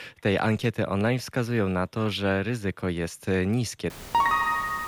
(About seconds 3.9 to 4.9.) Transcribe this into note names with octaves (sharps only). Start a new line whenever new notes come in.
A#5
C#6
A#6
D#6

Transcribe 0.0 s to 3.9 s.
tej ankiety online wskazują na to, że ryzyko jest niskie.